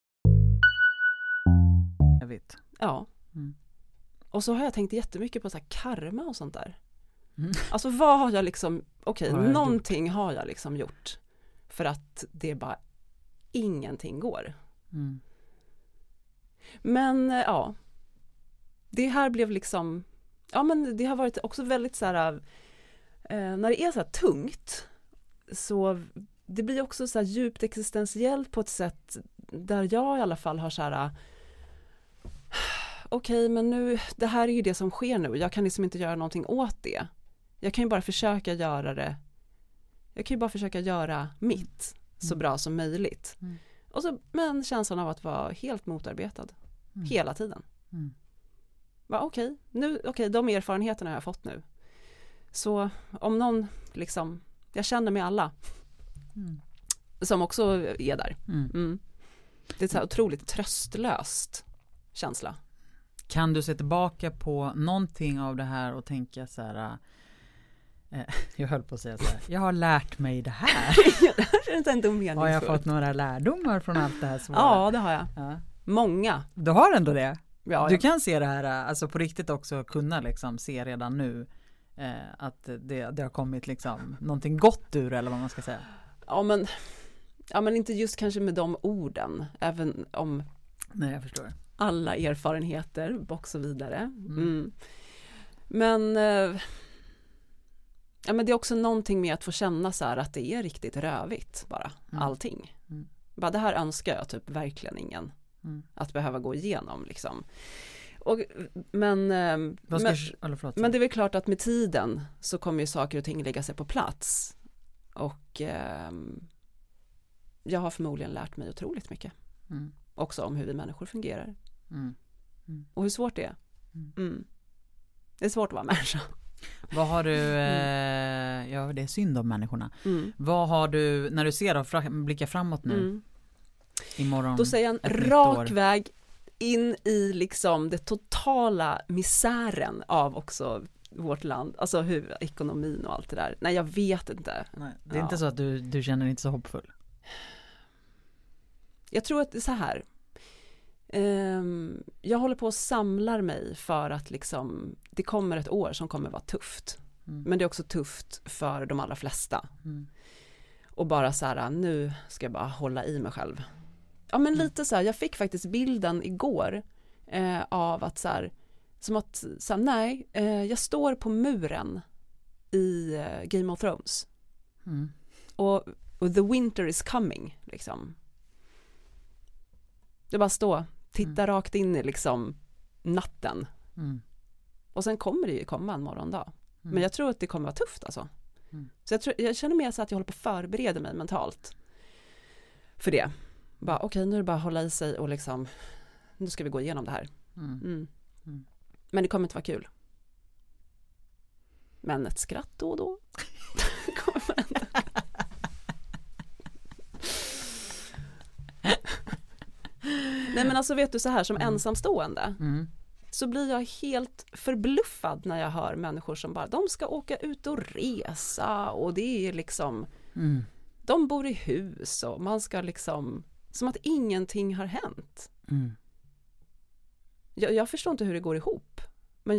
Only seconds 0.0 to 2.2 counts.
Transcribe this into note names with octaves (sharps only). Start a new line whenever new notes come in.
G#1
F#6
F2
D2